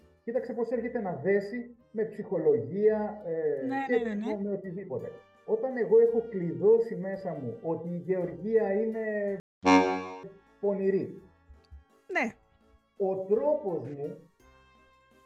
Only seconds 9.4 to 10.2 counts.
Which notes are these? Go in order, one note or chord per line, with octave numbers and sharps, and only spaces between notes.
F#2